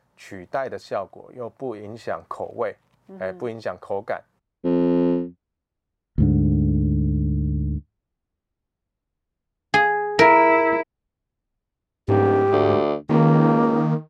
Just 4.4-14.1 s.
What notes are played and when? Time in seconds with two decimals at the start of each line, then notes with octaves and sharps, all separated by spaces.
4.64 F2
6.18 D2 G#2 D3
9.74 G#4
10.19 E4 A#4
12.08 D1 G#2 G4
12.52 D2
13.09 C#2 D#3 A#3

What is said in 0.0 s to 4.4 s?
取代的效果，又不影响口味，哎、不影响口感，